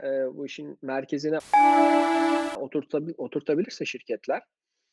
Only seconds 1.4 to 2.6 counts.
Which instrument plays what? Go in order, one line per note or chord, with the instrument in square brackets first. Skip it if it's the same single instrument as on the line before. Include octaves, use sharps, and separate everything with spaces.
[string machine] D4 E4 [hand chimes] G#5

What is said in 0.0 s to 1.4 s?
e, bu işin merkezine